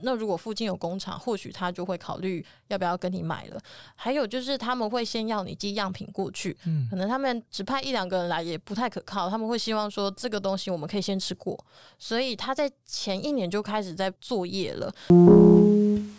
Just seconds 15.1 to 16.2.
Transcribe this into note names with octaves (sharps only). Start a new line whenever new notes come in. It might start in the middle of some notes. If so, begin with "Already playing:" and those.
Already playing: F3
G#3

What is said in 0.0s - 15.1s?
那如果附近有工厂，或许他就会考虑要不要跟你买了。还有就是他们会先要你寄样品过去，嗯可能他们只派一两个人来也不太可靠，他们会希望说这个东西我们可以先吃过，所以他在前一年就开始在作业了，